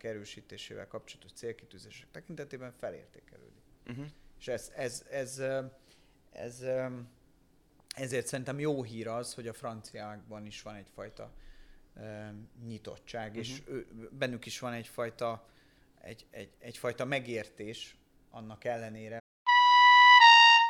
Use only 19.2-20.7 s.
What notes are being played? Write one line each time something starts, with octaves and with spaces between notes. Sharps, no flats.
B5
A#5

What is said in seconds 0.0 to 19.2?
erősítésével kapcsolatos célkitűzések tekintetében felértékelődik. Uh-huh. És ez, ez, ez, ez, ez, ezért szerintem jó hír az, hogy a franciákban is van egyfajta nyitottság, uh-huh. és mhm. ő, bennük is van egyfajta, egy, egy, egyfajta megértés annak ellenére,